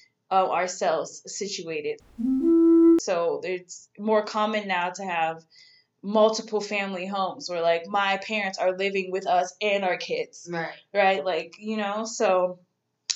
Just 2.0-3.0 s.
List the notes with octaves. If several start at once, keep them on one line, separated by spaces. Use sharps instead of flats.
A#3
C4
E4